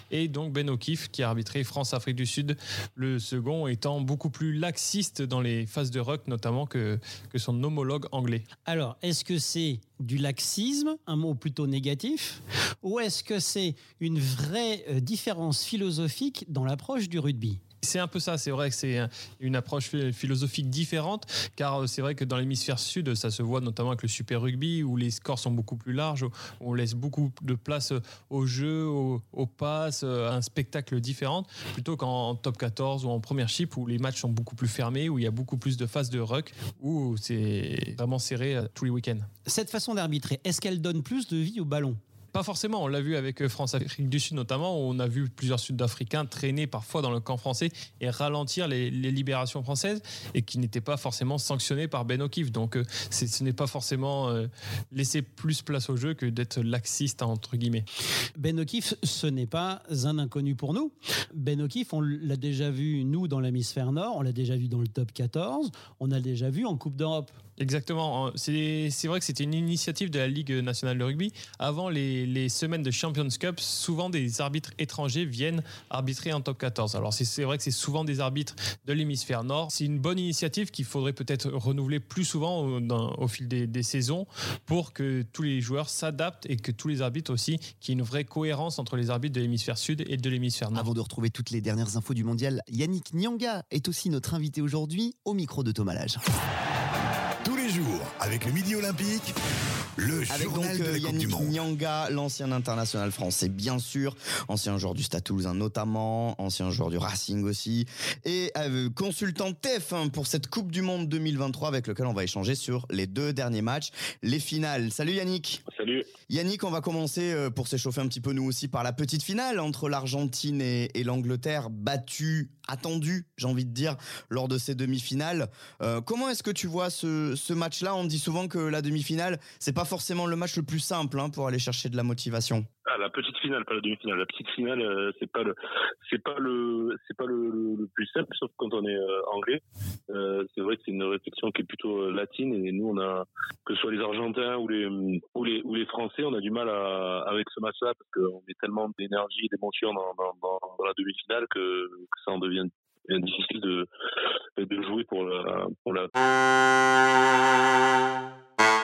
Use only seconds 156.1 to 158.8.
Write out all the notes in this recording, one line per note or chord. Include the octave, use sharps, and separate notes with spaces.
C3
A2